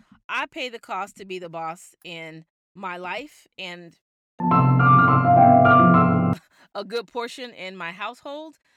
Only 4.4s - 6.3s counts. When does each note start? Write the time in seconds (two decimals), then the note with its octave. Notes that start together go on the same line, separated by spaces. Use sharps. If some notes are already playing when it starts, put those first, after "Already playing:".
Already playing: F3 B3 A5
4.51 C3 C6 E6
4.79 D6 F6
4.94 C3 F6
5.08 C6 E6
5.25 F5
5.36 B3 E5 G5
5.65 D6 F6
5.79 F3
5.94 C6 E6